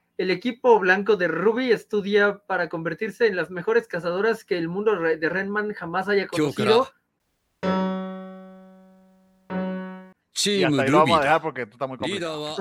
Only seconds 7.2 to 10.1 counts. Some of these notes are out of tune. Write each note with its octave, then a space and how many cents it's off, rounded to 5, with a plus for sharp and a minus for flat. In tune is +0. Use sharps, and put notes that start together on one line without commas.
F#3 +30
F#3 +15